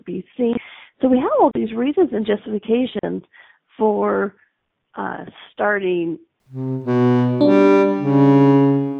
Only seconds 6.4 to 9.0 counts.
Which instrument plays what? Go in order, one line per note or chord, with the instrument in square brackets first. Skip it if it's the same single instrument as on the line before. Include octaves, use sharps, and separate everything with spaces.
[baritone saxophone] C3
B2
[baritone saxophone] G3 [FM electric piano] D4
[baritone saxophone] C#3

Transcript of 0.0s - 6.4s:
be seen. So we have all these reasons and justifications for uh, starting